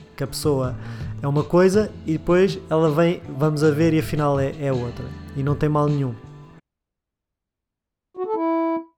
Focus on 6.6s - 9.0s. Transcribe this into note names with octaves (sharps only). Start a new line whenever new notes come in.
F#4
A4
E4